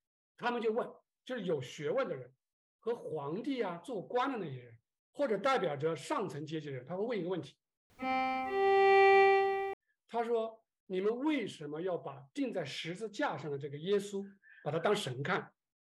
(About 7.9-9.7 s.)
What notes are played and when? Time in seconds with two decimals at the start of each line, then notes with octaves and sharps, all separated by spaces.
8.01 C4
8.49 G4